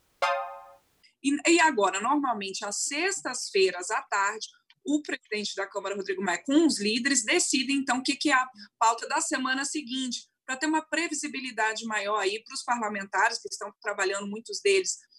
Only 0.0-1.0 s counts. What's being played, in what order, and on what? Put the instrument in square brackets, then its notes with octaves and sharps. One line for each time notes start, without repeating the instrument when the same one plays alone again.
[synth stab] C#5 F5 G5 A5 C6 D#6